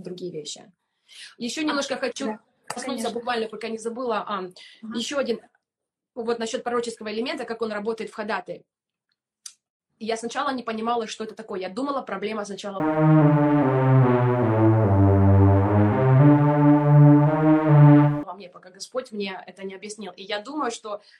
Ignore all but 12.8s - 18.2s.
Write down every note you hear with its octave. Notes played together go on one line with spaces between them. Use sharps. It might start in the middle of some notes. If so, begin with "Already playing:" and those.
Already playing: D#3
D3
C3
B2
A2
G2
G#2
C3
D3
D#3
D3